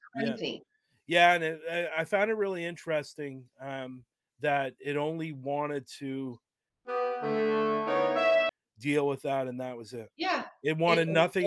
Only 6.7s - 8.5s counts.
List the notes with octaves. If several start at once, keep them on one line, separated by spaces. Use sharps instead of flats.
B3 G4
D3 A3
B3 D#4 E4 A#4 C#5
E5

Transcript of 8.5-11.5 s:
deal with that, and that was it. Yeah, It wanted was nothing.